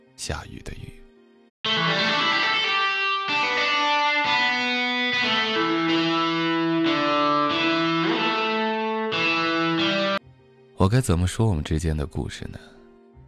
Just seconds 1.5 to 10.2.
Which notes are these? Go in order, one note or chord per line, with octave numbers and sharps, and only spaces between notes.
A3
E3
G3
A3
D4
E4
G4
A4
A4
G4
D4
B3
D4
B3
B3
A3
E3
E3
D3
E3
B3
A3
E3
G3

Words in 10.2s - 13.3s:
我该怎么说我们之间的故事呢？